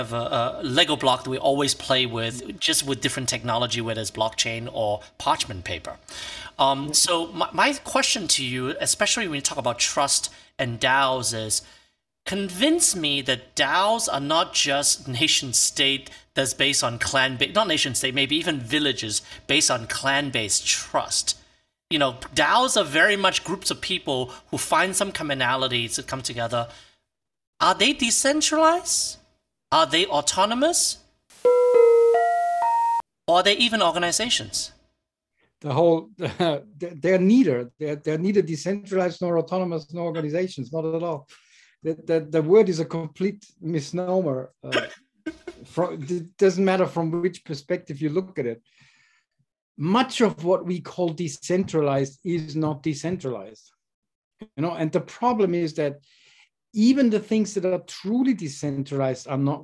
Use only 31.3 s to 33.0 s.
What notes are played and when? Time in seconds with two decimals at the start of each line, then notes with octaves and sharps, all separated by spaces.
31.45 B4
31.74 A#4
32.14 F5
32.62 A#5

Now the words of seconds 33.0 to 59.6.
Or are they even organizations? The whole, they're neither. They're, they're neither decentralized nor autonomous nor organizations, not at all. The, the, the word is a complete misnomer. Uh, from, it doesn't matter from which perspective you look at it. Much of what we call decentralized is not decentralized. You know, and the problem is that even the things that are truly decentralized are not